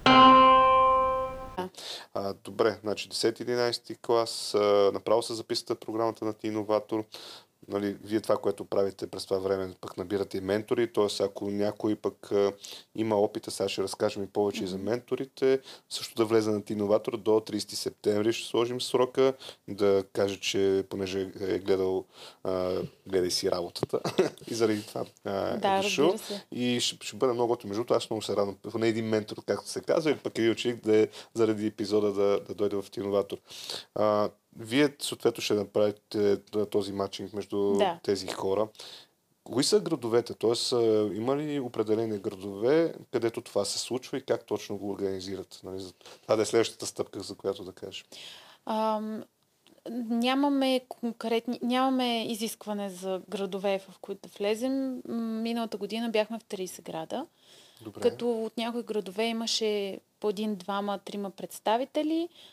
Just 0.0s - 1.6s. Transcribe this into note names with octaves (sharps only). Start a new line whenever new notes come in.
C4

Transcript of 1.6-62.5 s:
Да. А, добре, значи 10-11 клас, а, направо се записате програмата на ти иноватор нали, вие това, което правите през това време, пък набирате и ментори, т.е. ако някой пък а, има опита, сега ще разкажем и повече mm-hmm. за менторите, също да влезе на иноватор до 30 септември ще сложим срока, да каже, че понеже е гледал, а, гледай си работата и заради това а, да, е дошъл. И ще, ще бъде много готово. Между аз много се радвам. Поне един ментор, както се казва, или пък един ученик да е заради епизода да, да дойде в иноватор. А, вие съответно ще направите този матчинг между да. тези хора. Кои са градовете? Тоест, има ли определени градове, където това се случва и как точно го организират? Нали, това да е следващата стъпка, за която да кажеш. Ам, нямаме конкретни, нямаме изискване за градове, в които да влезем. Миналата година бяхме в 30 града. Добре. Като от някои градове имаше по един, двама, трима представители.